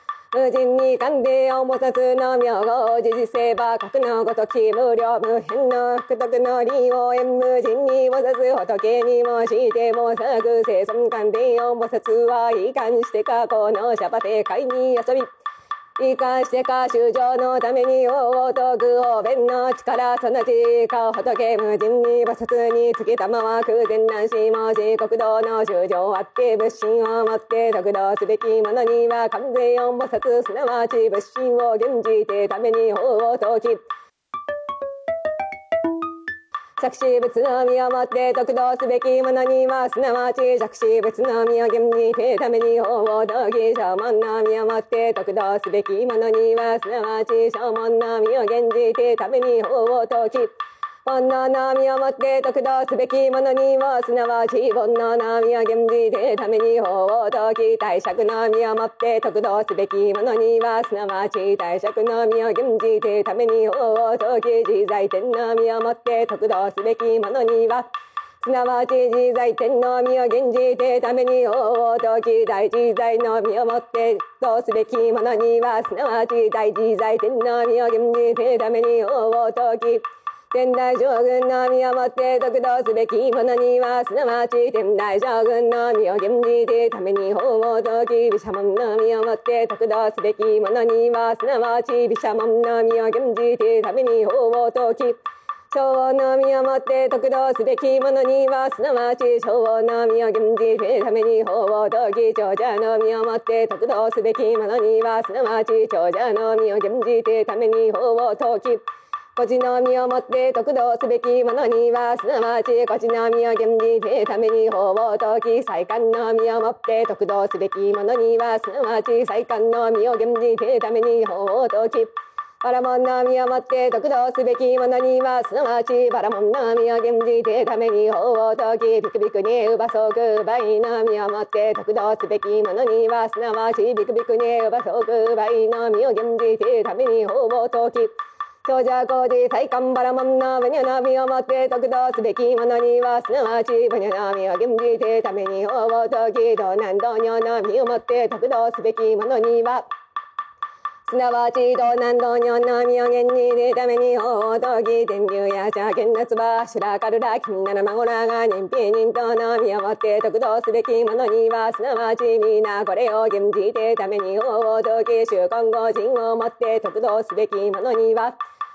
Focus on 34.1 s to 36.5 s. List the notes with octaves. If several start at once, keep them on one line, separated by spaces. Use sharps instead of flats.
D6
D5
C#6
C#5
E5
D#5
G5
C#7
E5
E4
D#6
A6